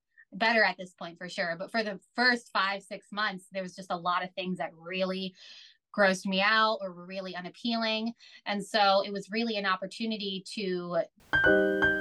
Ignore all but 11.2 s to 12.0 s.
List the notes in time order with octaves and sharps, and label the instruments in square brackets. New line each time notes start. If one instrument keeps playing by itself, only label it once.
[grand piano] G6
[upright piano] G3 D#4 G4 C5 D#5 [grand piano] F#6
[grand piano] G6